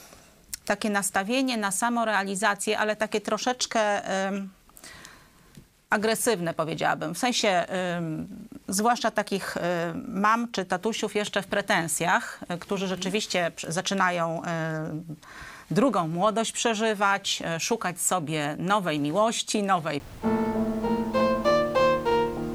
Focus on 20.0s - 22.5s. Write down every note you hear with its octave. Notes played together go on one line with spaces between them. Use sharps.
A#1 A2 A3 A4
A#1 A2 A3
A#1 A2 A3 A#4
A#1 A2 A3 C5
D#3 A#3 F4 D5
D#3 A#3 F4 C5
D#3 A#3 F4 A#4
D#3 A#3 F4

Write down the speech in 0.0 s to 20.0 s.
takie nastawienie na samorealizację, ale takie troszeczkę agresywne, powiedziałabym. W sensie, zwłaszcza takich mam czy tatusiów jeszcze w pretensjach, którzy rzeczywiście zaczynają drugą młodość przeżywać, e, szukać sobie nowej miłości, nowej